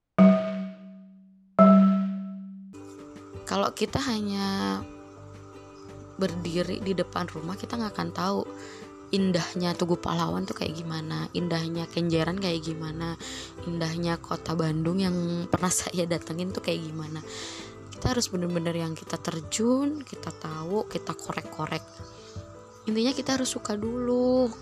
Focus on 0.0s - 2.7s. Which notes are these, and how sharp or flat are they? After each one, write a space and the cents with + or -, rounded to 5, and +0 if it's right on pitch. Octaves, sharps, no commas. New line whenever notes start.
G3 -45
G3 -25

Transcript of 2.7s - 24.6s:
Kalau kita hanya berdiri di depan rumah kita nggak akan tahu indahnya Tugu Pahlawan tuh kayak gimana, indahnya Kenjeran kayak gimana, indahnya kota Bandung yang pernah saya datengin tuh kayak gimana kita harus bener-bener yang kita terjun kita tahu kita korek-korek. Intinya kita harus suka dulu.